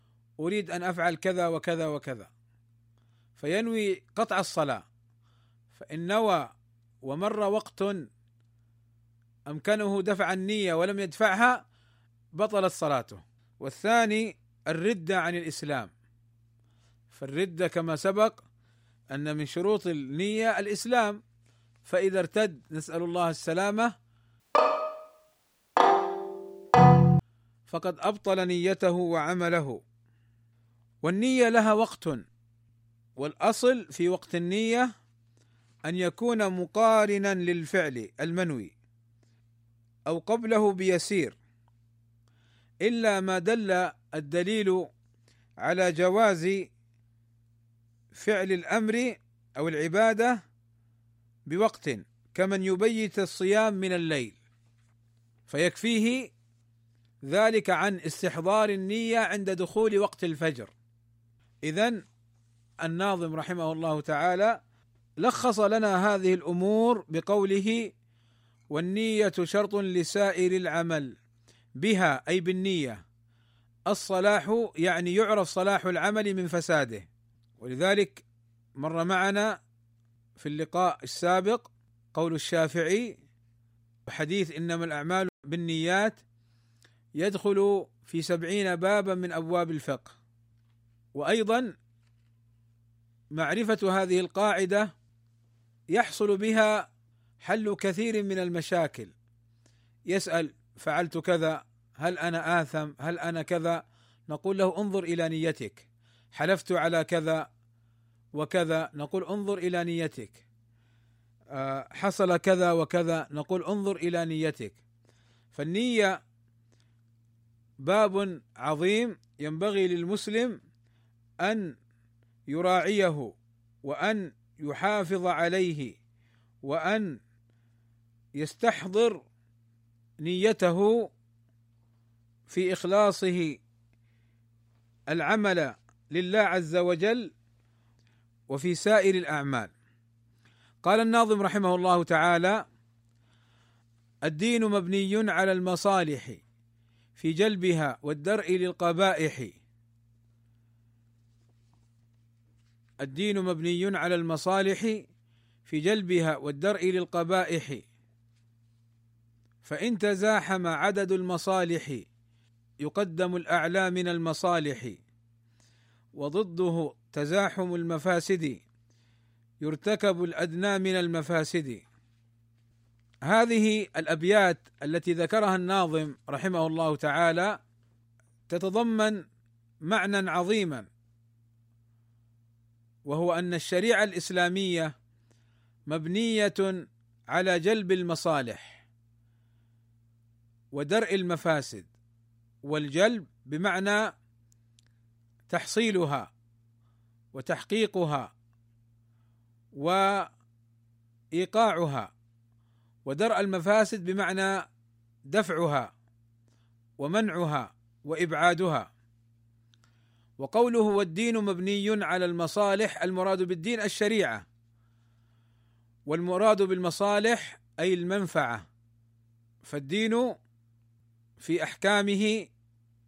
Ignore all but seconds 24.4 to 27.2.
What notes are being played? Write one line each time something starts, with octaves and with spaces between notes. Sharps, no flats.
D5 D#5
F3 G3
F#2 C#3 F3 B3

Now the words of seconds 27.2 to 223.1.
فقد أبطل نيته وعمله. والنية لها وقت والأصل في وقت النية أن يكون مقارنا للفعل المنوي أو قبله بيسير. إلا ما دل الدليل على جواز فعل الأمر أو العبادة بوقت كمن يبيت الصيام من الليل فيكفيه ذلك عن استحضار النية عند دخول وقت الفجر. اذا الناظم رحمه الله تعالى لخص لنا هذه الأمور بقوله والنية شرط لسائر العمل بها أي بالنية. الصلاح يعني يعرف صلاح العمل من فساده ولذلك مر معنا في اللقاء السابق قول الشافعي وحديث إنما الأعمال بالنيات يدخل في سبعين بابا من أبواب الفقه. وأيضا معرفة هذه القاعدة يحصل بها حل كثير من المشاكل. يسأل فعلت كذا هل أنا آثم؟ هل أنا كذا؟ نقول له انظر إلى نيتك. حلفت على كذا وكذا نقول انظر إلى نيتك. آه، حصل كذا وكذا نقول انظر إلى نيتك. فالنية باب عظيم ينبغي للمسلم أن يراعيه وأن يحافظ عليه وأن يستحضر نيته في إخلاصه العمل لله عز وجل وفي سائر الأعمال. قال الناظم رحمه الله تعالى الدين مبني على المصالح في جلبها والدرء للقبائح. الدين مبني على المصالح في جلبها والدرء للقبائح. فإن تزاحم عدد المصالح يقدم الأعلى من المصالح وضده تزاحم المفاسد يرتكب الأدنى من المفاسد. هذه الأبيات التي ذكرها الناظم رحمه الله تعالى تتضمن معنى عظيما وهو أن الشريعة الإسلامية مبنية على جلب المصالح ودرء المفاسد والجلب بمعنى تحصيلها. وتحقيقها وإيقاعها ودرء المفاسد بمعنى دفعها ومنعها وإبعادها. وقوله والدين مبني على المصالح المراد بالدين الشريعة والمراد بالمصالح أي المنفعة. فالدين في أحكامه